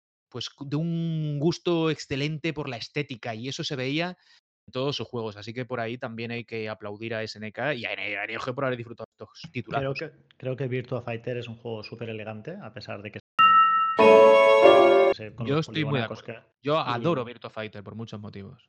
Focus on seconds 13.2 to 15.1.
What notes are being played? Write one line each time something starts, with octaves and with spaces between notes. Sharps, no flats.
E6 A#6 F7
A3 C#5 B5 D#7
F4 G4 D5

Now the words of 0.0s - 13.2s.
pues de un gusto excelente por la estética, y eso se veía todos sus juegos. Así que por ahí también hay que aplaudir a SNK y a Neo por haber disfrutado estos títulos. Creo que, creo que Virtua Fighter es un juego súper elegante, a pesar de que